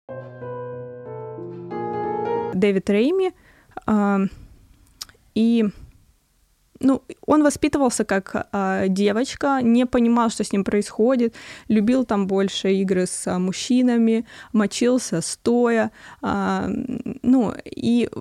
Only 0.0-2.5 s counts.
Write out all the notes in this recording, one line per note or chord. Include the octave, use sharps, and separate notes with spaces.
B2 C5
B2 B4
B2
B2 A4
F3
A#2 G#4
G#4
A#2 A4
A#4
A#2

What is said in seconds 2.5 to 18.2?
Дэвид Рейми, а, и ну, он воспитывался как э, девочка, не понимал, что с ним происходит, любил там больше игры с э, мужчинами, мочился стоя. Э, ну, и